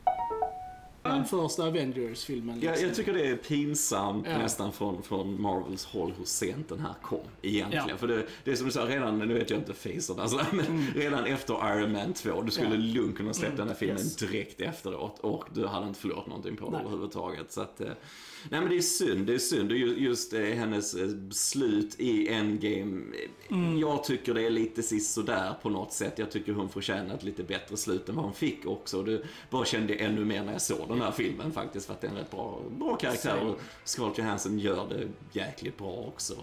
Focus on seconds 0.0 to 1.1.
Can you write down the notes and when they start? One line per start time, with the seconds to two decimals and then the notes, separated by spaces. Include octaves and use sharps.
0.07 F#5
0.19 A#5
0.30 A4
0.42 F#5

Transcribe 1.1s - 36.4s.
Innan första Avengers-filmen. Ja, Liksom. jag tycker det är pinsamt Ja. nästan från, från Marvels håll hur sent den här kom. Egentligen. Ja. För det, det är som du sa, redan, nu vet jag inte facerna, alltså, men redan efter Iron Man 2, du skulle Mm. Ja. lugnt kunna släppa den här filmen Yes. direkt efteråt och du hade inte förlorat någonting på det överhuvudtaget. Så att, eh, nej men det är synd, det är synd. Och ju- just eh, hennes eh, slut i Endgame, Mm. jag tycker det är lite sisådär på något sätt. Jag tycker hon förtjänar ett lite bättre slut än vad hon fick också. Det bara kände jag ännu mer när jag såg den här filmen faktiskt, för att det är en rätt bra, bra karaktär. Same. Och Scarlett Johansson gör det jäkligt bra också.